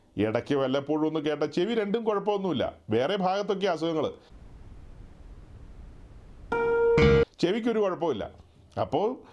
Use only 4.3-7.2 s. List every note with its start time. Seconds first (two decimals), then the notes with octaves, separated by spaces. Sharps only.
6.52 A#4
6.97 C#2 D3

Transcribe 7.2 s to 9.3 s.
ചെവിക്കൊരു കുഴപ്പമില്ല. അപ്പോൾ